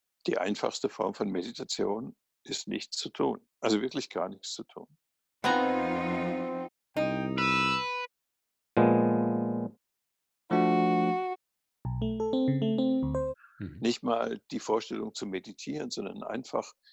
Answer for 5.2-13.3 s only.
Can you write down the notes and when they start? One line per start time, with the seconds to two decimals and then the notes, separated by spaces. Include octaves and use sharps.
5.44 F2 B3 C4 D#4 F4 G#5 A#5
6.96 C2 D#4 G5
7.38 B4 E6
8.77 A#2 F3 G#3 B3
10.51 F3 A3 D4 F#4
11.85 B1
12.02 A3
12.20 A4
12.33 C4
12.48 C#3
12.62 A3
12.78 C4
13.03 D2
13.15 C5